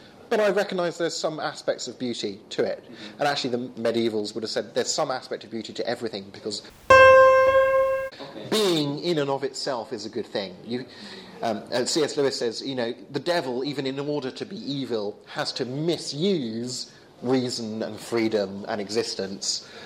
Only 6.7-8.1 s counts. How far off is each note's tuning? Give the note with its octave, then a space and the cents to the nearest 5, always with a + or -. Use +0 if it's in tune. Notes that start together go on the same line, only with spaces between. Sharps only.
C5 +5
C5 +30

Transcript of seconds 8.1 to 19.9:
okay. being in and of itself is a good thing. You, um, C.S. Lewis says, you know, the devil, even in order to be evil, has to misuse reason and freedom and existence.